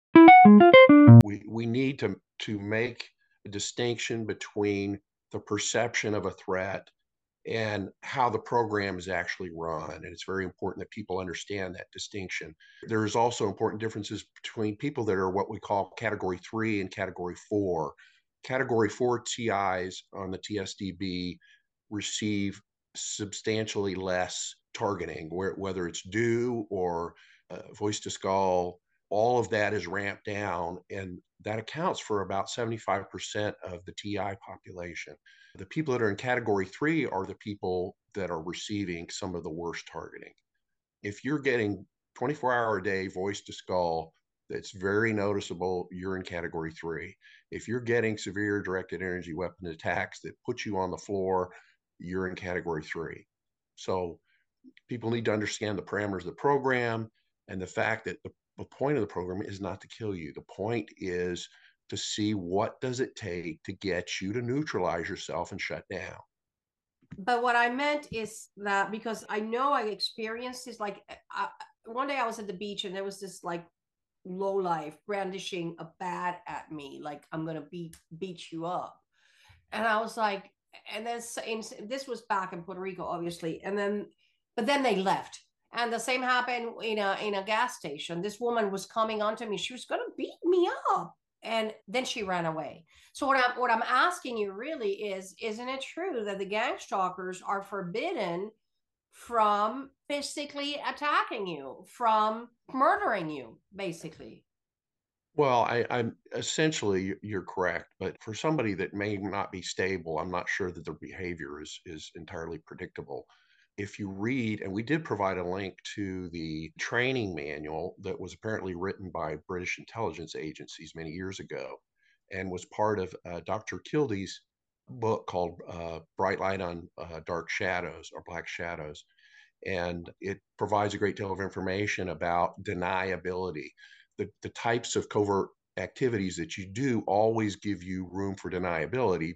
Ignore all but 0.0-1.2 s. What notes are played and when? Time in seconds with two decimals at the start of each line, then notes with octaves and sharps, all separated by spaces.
0.15 E4
0.28 F#5
0.45 G#3
0.60 F4
0.74 C5
0.89 D4
1.07 A#2